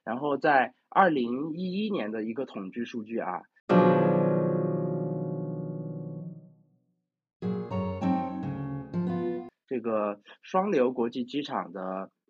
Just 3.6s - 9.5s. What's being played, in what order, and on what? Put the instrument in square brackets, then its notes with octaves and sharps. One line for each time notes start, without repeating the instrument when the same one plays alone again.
[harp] B2 D#3 F3 F#3 D4 G#4
[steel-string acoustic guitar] A#2 F#3 G#4
F#2 A4 C#5 A#5
F#3 C4 D#4 C#5 G5 A5
D2 C#3
F3
B3 F4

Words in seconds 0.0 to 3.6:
然后在二零一一年的一个统计数据啊，